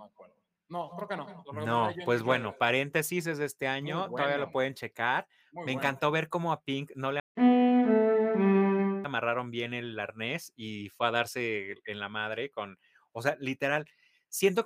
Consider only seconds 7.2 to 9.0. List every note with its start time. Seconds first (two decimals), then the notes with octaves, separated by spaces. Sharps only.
7.38 B3
7.88 A3
8.37 G3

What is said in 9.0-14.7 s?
amarraron bien el arnés y fue a darse en la madre con, o sea, literal, siento